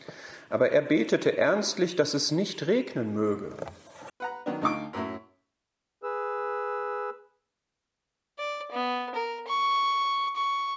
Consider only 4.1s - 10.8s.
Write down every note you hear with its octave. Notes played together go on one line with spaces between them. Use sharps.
B4 F#5 A#5
D#3 F#3 B3 D4
D2 D3 D#4 F4 C#6 D6
F#2 A2 F#3 E4
G#4 B4 E6
D5
B3
A#4
C#6
C#6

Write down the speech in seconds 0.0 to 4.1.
Aber er betete ernstlich, dass es nicht regnen möge.